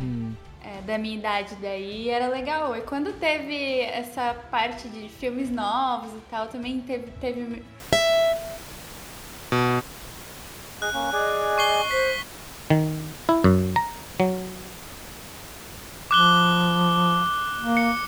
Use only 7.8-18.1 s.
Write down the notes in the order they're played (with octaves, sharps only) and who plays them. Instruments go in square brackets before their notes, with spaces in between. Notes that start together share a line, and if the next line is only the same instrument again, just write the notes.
[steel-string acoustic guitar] E5
[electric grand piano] B2
[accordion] G#4 D#5 [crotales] F#6
[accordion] A#3 C#4
[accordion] G#4 D5 G#5 [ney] D#5
[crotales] C#6 C7 G7
[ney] C5 [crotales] B6
[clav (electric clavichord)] D#3
E4
F#2
A#5
F#3
[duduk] F3 [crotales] D6 F#6 G7
[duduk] A#3
[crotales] C#7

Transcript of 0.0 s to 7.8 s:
Hum, é, da minha idade daí era legal. E quando teve essa parte de filmes novos e tal, também teve, teve